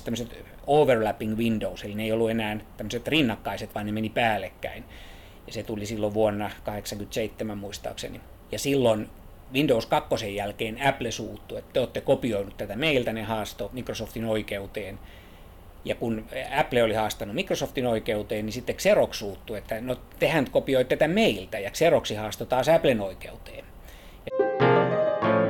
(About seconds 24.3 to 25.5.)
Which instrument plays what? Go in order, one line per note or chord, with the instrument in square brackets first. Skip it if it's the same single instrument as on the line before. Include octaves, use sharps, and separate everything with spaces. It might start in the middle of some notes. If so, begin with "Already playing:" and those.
Already playing: [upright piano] C5
G4
[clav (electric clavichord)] C3 F3 A#3 D4 [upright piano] G#4
[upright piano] D5
D#5
D5
[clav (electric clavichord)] A2 F3 A3 C#4 [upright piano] C#5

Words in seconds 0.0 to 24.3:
tämmöiset overlapping Windows, eli ne ei ollut enää tämmöiset rinnakkaiset, vaan ne meni päällekkäin. Ja se tuli silloin vuonna 1987 muistaakseni. Ja silloin Windows 2 jälkeen Apple suuttui, että te olette kopioinut tätä meiltä, ne haasto Microsoftin oikeuteen. Ja kun Apple oli haastanut Microsoftin oikeuteen, niin sitten Xerox suuttui, että no tehän kopioitte tätä meiltä, ja Xeroxi haastoi taas Applen oikeuteen. Ja